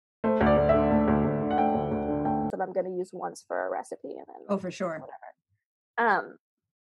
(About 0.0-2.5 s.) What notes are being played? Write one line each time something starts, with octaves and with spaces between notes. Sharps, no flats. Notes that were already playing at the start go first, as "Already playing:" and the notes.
A3 C5
D2
D5
D2
D3 E5
A3
D2
D2
D3
F#5
A3 G5
D2
D2
D3
A3 G5